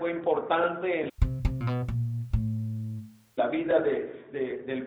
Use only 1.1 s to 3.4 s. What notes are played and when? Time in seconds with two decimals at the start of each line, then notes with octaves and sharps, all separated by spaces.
1.22 C3
1.45 C3
1.60 A#2
1.67 B2
1.88 A#2
2.33 A2